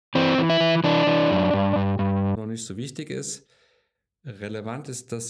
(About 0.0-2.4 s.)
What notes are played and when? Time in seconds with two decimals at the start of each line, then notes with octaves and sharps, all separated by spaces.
0.15 E3 C4
0.38 E3
0.50 E4
0.60 E3
0.84 E3 D4
1.07 E3
1.30 F#2
1.54 G2
1.76 G2
1.99 G2